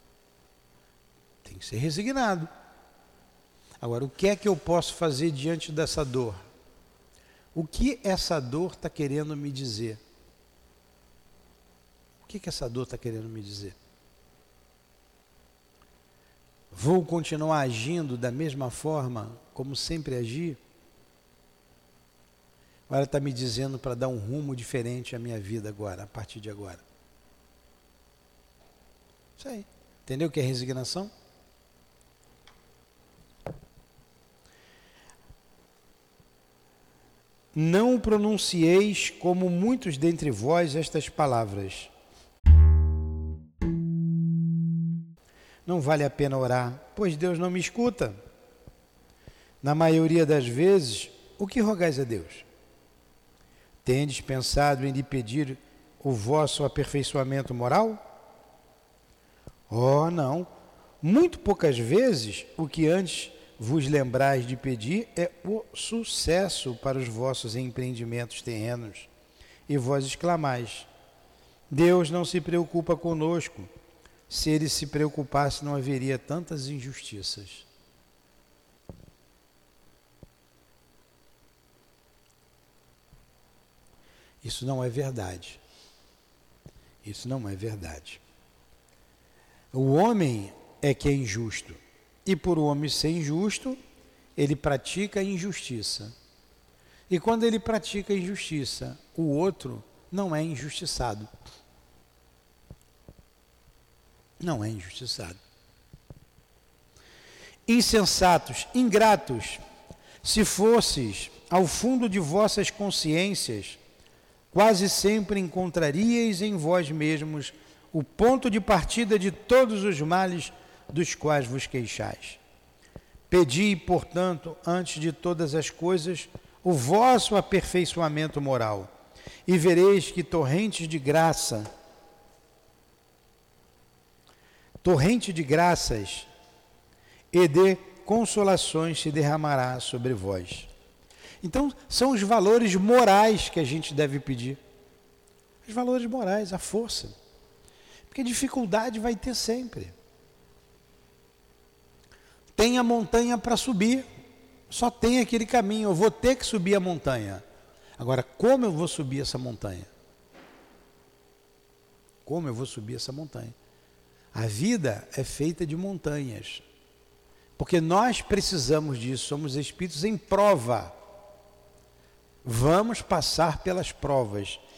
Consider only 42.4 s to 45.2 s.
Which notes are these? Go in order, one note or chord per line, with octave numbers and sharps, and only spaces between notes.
D#2
E3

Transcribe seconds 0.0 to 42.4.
Tem que ser resignado. Agora, o que é que eu posso fazer diante dessa dor? O que essa dor está querendo me dizer? que, que essa dor está querendo me dizer? Vou continuar agindo da mesma forma como sempre agi? Ela está me dizendo para dar um rumo diferente à minha vida agora, a partir de agora? Isso aí. Entendeu o que é resignação? Não pronuncieis como muitos dentre vós estas palavras